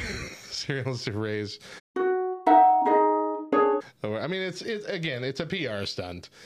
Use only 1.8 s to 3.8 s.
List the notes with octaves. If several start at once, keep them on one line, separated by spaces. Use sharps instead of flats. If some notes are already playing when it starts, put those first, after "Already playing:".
F#4
D#4 E5 F#5
D#4 G#4 D#5
D4 G#4 C#5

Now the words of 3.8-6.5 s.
I mean, it's it again, it's a PR stunt,